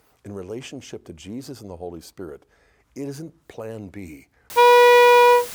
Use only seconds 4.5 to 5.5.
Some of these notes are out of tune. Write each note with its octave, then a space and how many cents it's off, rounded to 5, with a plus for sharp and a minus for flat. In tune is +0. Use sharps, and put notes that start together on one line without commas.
B4 -30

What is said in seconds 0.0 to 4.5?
in relationship to Jesus and the Holy Spirit. It isn't plan B.